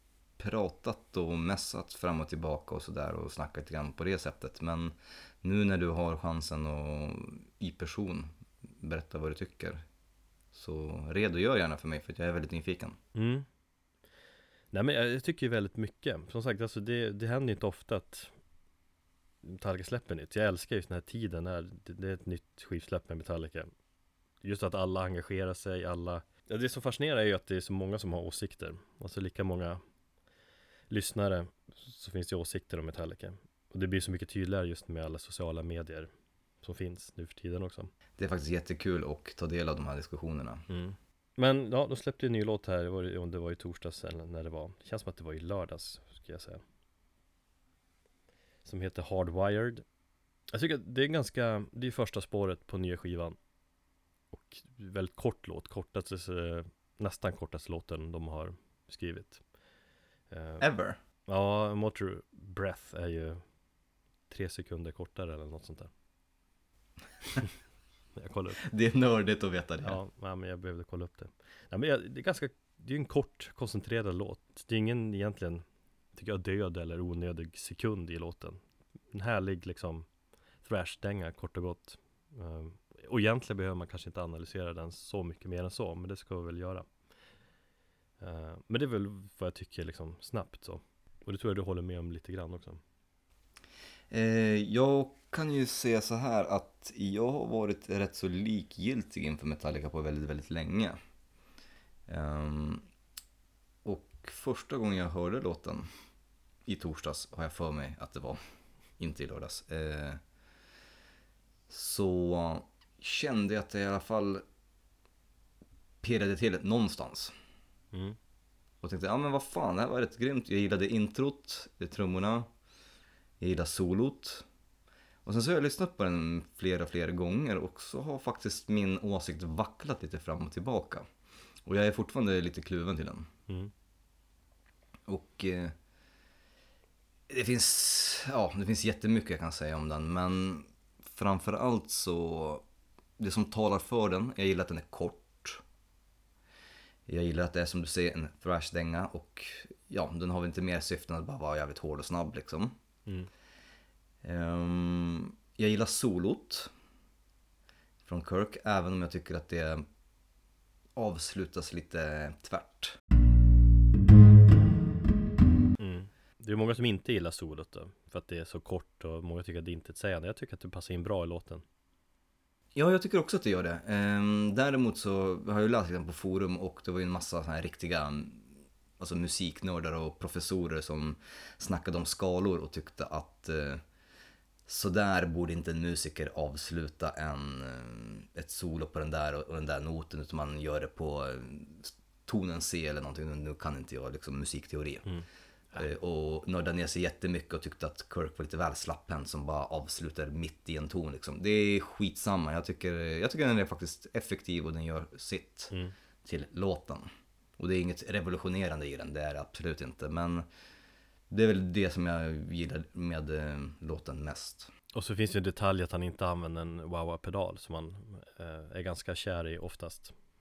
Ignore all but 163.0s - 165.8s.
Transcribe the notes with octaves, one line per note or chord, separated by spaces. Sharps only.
A#1
G2
G#2
F2 D#3
G3 G#3
E2 G2